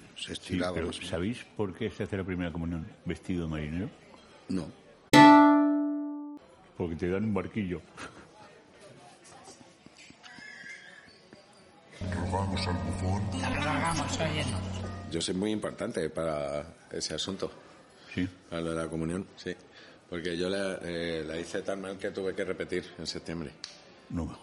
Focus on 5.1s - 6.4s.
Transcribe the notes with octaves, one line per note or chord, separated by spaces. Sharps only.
D4 E5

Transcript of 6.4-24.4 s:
Porque te dan un barquillo. Robamos al bufón. Yo soy muy importante para ese asunto, Sí. para lo de la comunión, sí. Porque yo la, eh, la hice tan mal que tuve que repetir en septiembre. No.